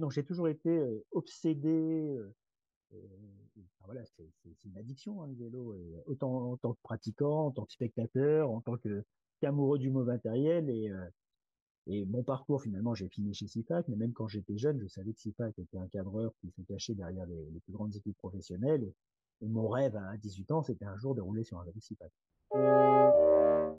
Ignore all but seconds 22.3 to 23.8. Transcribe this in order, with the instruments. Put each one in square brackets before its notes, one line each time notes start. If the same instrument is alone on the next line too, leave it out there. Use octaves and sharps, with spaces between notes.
[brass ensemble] C3 G#4 [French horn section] D5
[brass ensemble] D#2